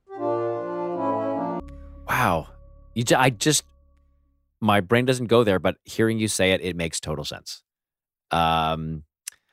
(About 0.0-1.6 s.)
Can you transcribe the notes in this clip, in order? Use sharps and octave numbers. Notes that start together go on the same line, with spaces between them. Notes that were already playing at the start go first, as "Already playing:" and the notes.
G4
A#2 D4 F4
F3
A2 C#4 E4
C#4 E4
F3 A#3 D4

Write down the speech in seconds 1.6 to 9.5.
Wow. You, I just, my brain doesn't go there, but hearing you say it, it makes total sense. Um,